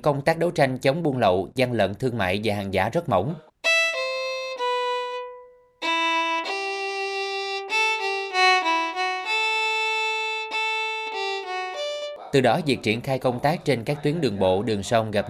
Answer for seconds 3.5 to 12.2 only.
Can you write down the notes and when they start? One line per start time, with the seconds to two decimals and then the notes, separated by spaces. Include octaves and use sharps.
3.64 E5
3.95 C5
4.58 B4
5.82 E4
6.46 G4
7.70 A4
8.01 G4
8.32 F#4
8.64 E4
8.95 F#4
9.26 A4
10.51 A4
11.14 G4
11.45 F#4
11.75 D5